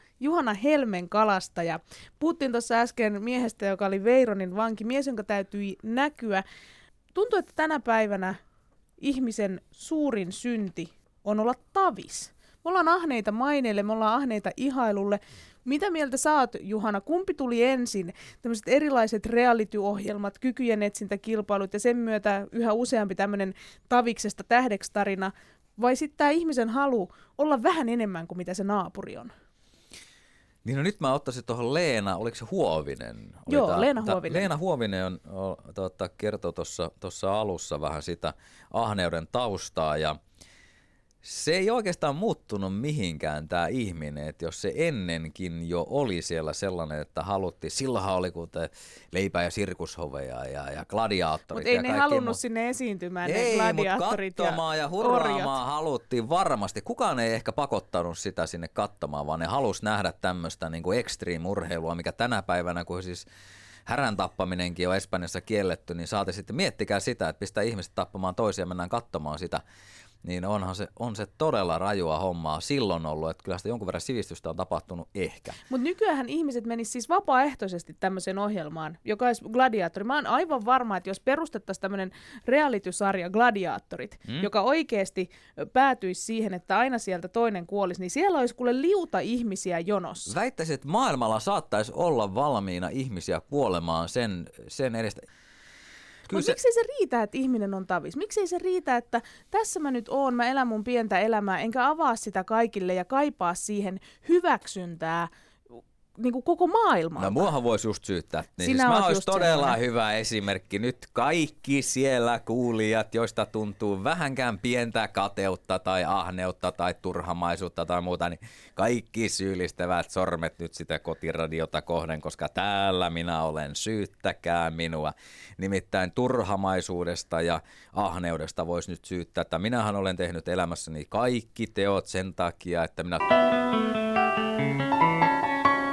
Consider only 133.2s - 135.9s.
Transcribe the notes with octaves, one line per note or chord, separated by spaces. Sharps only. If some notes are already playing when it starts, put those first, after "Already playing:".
Already playing: G4 B5
B3 E5
B3
A3
A3
G4 F#5
A3
C#3
C#4
A5
E3 B5
C#4 A5
C#4 A5
C#4 C#6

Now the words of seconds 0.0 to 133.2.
Juhana Helmen kalastaja. Puhuttiin tuossa äsken miehestä, joka oli Veironin vanki, mies, jonka täytyi näkyä. Tuntuu, että tänä päivänä ihmisen suurin synti on olla tavis. Me ollaan ahneita maineille, me ollaan ahneita ihailulle. Mitä mieltä saat, Juhana? Kumpi tuli ensin? Tämmöiset erilaiset reality-ohjelmat, kykyjen etsintäkilpailut ja sen myötä yhä useampi tämmöinen taviksesta tähdeksi tarina, vai sitten tämä ihmisen halu olla vähän enemmän kuin mitä se naapuri on? Niin no nyt mä ottaisin tuohon Leena, oliko se Huovinen? Oli Joo, tää, Leena Huovinen. Ta, Leena Huovinen on, on, tuota, kertoi tuossa alussa vähän sitä ahneuden taustaa ja– se ei oikeastaan muuttunut mihinkään tämä ihminen, että jos se ennenkin jo oli siellä sellainen, että haluttiin, silloinhan oli kuten leipä- ja sirkushoveja ja, ja gladiaattorit. Mutta ei ja ne halunnut mu- sinne esiintymään ei, ne gladiaattorit katsomaan ja, ja hurraamaan haluttiin varmasti. Kukaan ei ehkä pakottanut sitä sinne katsomaan, vaan ne halusi nähdä tämmöistä niin extreme-urheilua, mikä tänä päivänä, kun siis härän tappaminenkin on Espanjassa kielletty, niin saatte sitten miettikää sitä, että pistää ihmiset tappamaan toisia mennään katsomaan sitä niin onhan se, on se todella rajua hommaa silloin ollut, että kyllä sitä jonkun verran sivistystä on tapahtunut ehkä. Mutta nykyään ihmiset menis siis vapaaehtoisesti tämmöiseen ohjelmaan, joka olisi gladiaattori. Mä oon aivan varma, että jos perustettaisiin tämmöinen reality-sarja Gladiaattorit, hmm? joka oikeasti päätyisi siihen, että aina sieltä toinen kuolisi, niin siellä olisi kuule liuta ihmisiä jonossa. Väittäisin, että maailmalla saattaisi olla valmiina ihmisiä kuolemaan sen, sen edestä. Mutta se... miksi se riitä, että ihminen on tavis? Miksi se riitä, että tässä mä nyt oon, mä elän mun pientä elämää, enkä avaa sitä kaikille ja kaipaa siihen hyväksyntää niin kuin koko maailma. No muahan voisi just syyttää. Niin Sinä siis mä olisi todella sellainen. hyvä esimerkki. Nyt kaikki siellä kuulijat, joista tuntuu vähänkään pientä kateutta tai ahneutta tai turhamaisuutta tai muuta, niin kaikki syyllistävät sormet nyt sitä kotiradiota kohden, koska täällä minä olen, syyttäkää minua. Nimittäin turhamaisuudesta ja ahneudesta voisi nyt syyttää, että minähän olen tehnyt elämässäni kaikki teot sen takia, että minä